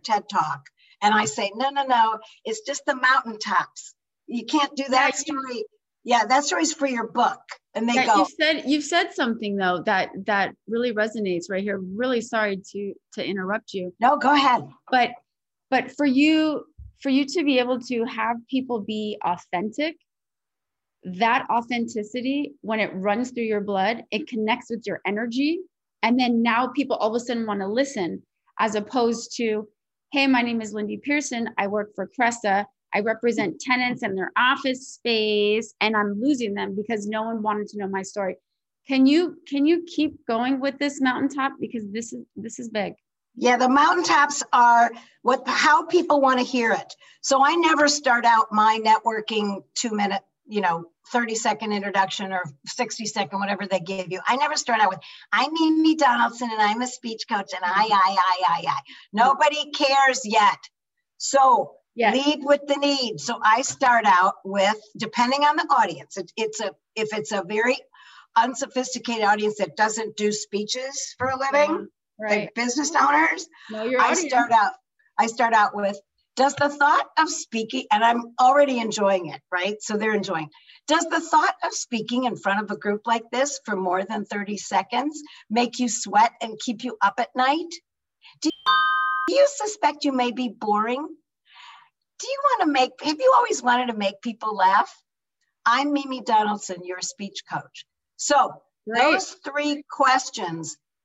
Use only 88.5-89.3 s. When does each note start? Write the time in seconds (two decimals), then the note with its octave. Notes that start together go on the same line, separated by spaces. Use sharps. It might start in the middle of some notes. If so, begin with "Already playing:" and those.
Already playing: G7
88.66 C6 D#6 G6